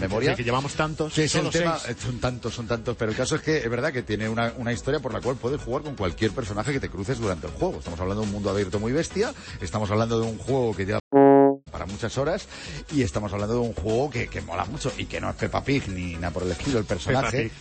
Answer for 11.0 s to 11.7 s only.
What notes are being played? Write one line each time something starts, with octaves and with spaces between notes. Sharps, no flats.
C#3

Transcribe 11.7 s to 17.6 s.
para muchas horas y estamos hablando de un juego que, que mola mucho y que no es Peppa Pig ni nada por el estilo, el personaje.